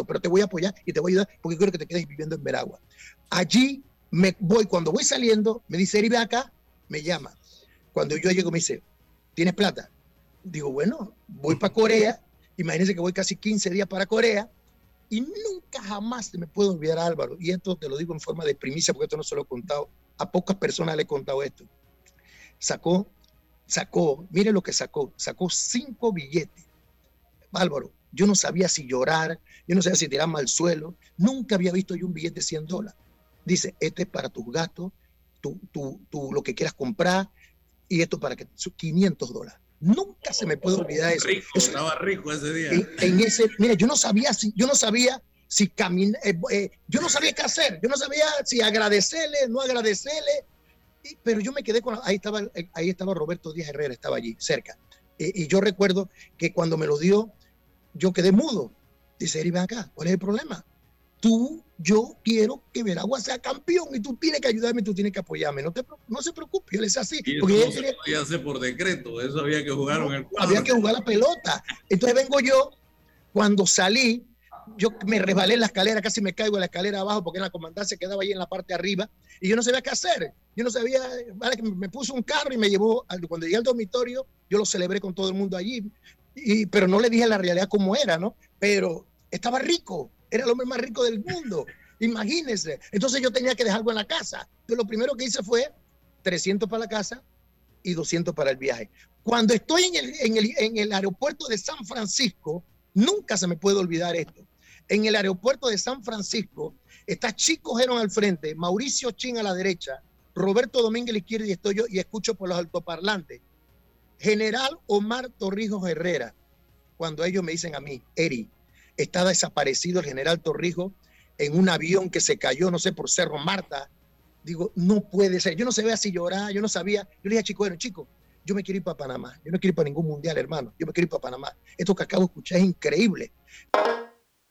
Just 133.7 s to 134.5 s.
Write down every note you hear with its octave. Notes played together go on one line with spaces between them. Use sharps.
G#3
A#3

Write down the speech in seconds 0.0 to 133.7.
pero te voy a apoyar y te voy a ayudar porque quiero que te quedes viviendo en Veragua. Allí me voy, cuando voy saliendo, me dice, Eri, acá, me llama. Cuando yo llego me dice, ¿tienes plata? Digo, bueno, voy para Corea, imagínense que voy casi 15 días para Corea y nunca jamás me puedo olvidar Álvaro, y esto te lo digo en forma de primicia porque esto no se lo he contado, a pocas personas le he contado esto. Sacó, sacó, mire lo que sacó, sacó cinco billetes. Álvaro, yo no sabía si llorar, yo no sabía si tirarme al suelo. Nunca había visto yo un billete de 100 dólares. Dice, este es para tus gastos, tú, tú, tú lo que quieras comprar, y esto para que 500 dólares. Nunca se me puede olvidar eso. estaba rico ese día. En, ese, mira, yo no sabía si, yo no sabía si caminar, eh, eh, yo no sabía qué hacer, yo no sabía si agradecerle, no agradecerle, pero yo me quedé con, ahí estaba, ahí estaba Roberto Díaz Herrera, estaba allí, cerca. y yo recuerdo que cuando me lo dio, yo quedé mudo. Dice, Eri, ven acá, ¿cuál es el problema? Tú, yo quiero que Veragua sea campeón y tú tienes que ayudarme, tú tienes que apoyarme. No, te, no se preocupe, yo le decía así. porque eso no se podía hacer por decreto, eso había que jugar en el cuadro. Había que jugar la pelota. Entonces vengo yo, cuando salí, yo me resbalé en la escalera, casi me caigo en la escalera abajo porque en la comandancia quedaba ahí en la parte de arriba y yo no sabía qué hacer. Yo no sabía, vale, que me puso un carro y me llevó, cuando llegué al dormitorio, yo lo celebré con todo el mundo allí, y, pero no le dije la realidad como era, ¿no? Pero estaba rico, era el hombre más rico del mundo, imagínense. Entonces yo tenía que dejar algo en la casa. Entonces lo primero que hice fue 300 para la casa y 200 para el viaje. Cuando estoy en el aeropuerto de San Francisco, nunca se me puede olvidar esto. En el aeropuerto de San Francisco, está Chico Gerón al frente, Mauricio Chin a la derecha, Roberto Domínguez a la izquierda y estoy yo y escucho por los altoparlantes. General Omar Torrijos Herrera, cuando ellos me dicen a mí, Eri, está desaparecido el general Torrijos en un avión que se cayó, no sé, por Cerro Marta. Digo, no puede ser. Yo no sabía si llorar, yo no sabía. Yo le dije a Chico, bueno, chico, yo me quiero ir para Panamá. Yo no quiero ir para ningún mundial, hermano. Yo me quiero ir para Panamá. Esto que acabo de escuchar es increíble.